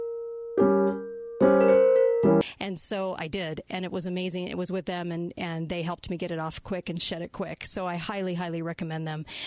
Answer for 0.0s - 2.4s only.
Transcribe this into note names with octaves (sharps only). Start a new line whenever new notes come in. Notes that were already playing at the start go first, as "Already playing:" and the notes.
Already playing: A#4
G3 C#4 G4
G3 C#4 G4 C5
A#4
C5
A#4
E3 G3 C#4 A#4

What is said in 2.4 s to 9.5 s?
and so I did, and it was amazing. It was with them, and and they helped me get it off quick and shed it quick. So I highly highly recommend them.